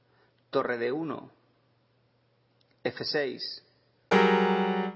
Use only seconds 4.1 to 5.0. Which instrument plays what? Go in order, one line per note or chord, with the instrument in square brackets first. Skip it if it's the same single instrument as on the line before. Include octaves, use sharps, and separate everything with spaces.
[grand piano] F#3 G3 G#4 A#4